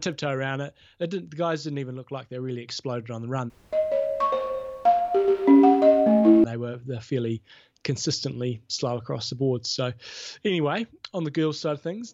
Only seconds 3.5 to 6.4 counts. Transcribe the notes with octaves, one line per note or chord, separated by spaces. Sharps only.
D#5
C#5
C#6
C5
F5
G4
G4
C#4
F#5
D#5
A3
E4